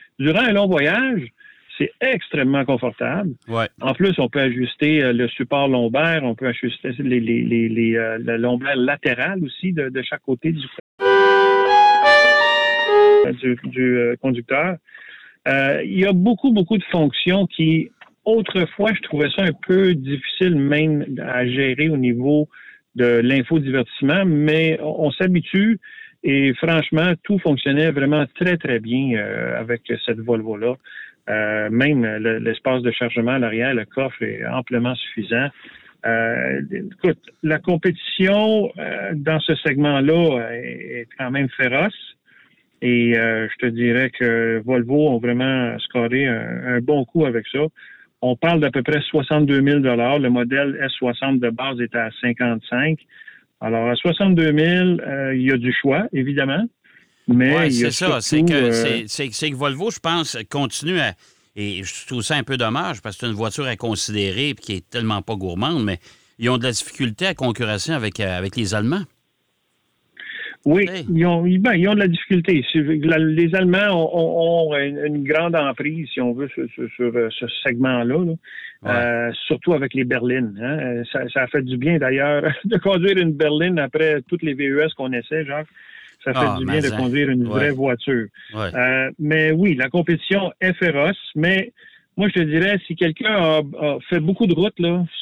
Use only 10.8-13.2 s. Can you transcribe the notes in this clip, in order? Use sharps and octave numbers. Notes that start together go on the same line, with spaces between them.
G4 B4
G#5
D5
A#5
G#4